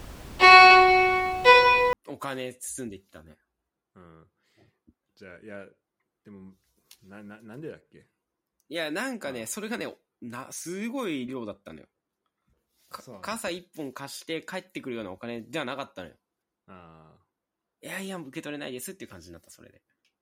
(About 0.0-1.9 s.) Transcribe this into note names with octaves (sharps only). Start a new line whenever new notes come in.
F#4
B4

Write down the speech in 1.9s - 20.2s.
お金包んでいったね。うんじゃあいやでもなななんでだっけ？いや、なんかね、うんそれがね、な、すごい量だったのよ。かそうなんだ傘一本貸して帰ってくるようなお金ではなかったのよ。ああいやいや、受け取れないですっていう感じになった、それで。